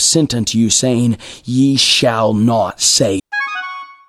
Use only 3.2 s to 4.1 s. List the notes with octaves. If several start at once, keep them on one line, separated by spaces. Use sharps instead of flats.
G#5
C#6
D#6
F#5
C#6